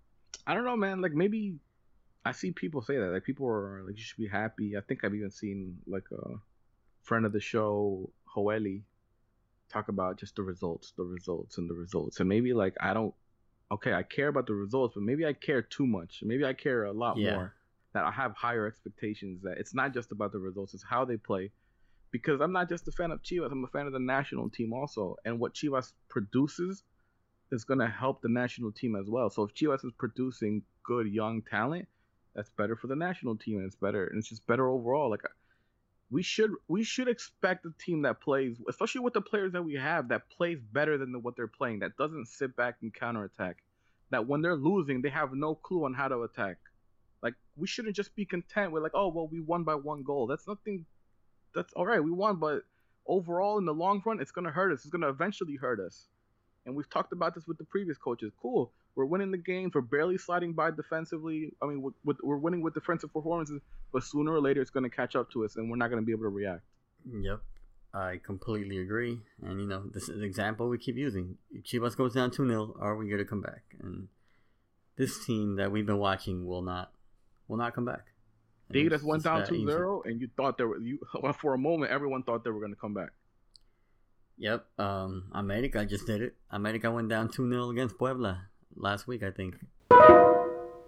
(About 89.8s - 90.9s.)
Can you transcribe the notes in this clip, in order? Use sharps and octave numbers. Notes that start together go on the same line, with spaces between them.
B4
D#5
F4